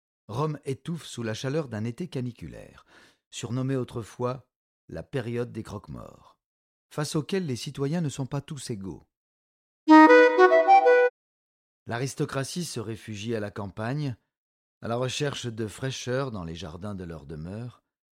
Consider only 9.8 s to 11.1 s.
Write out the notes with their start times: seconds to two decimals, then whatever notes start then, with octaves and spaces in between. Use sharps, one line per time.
9.88 D#4
10.08 B4
10.37 F#4
10.50 E5
10.67 G5
10.85 B4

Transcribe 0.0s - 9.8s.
Rome étouffe sous la chaleur d'un été caniculaire, surnommé autrefois la période des croque-morts, face auquel les citoyens ne sont pas tous égaux.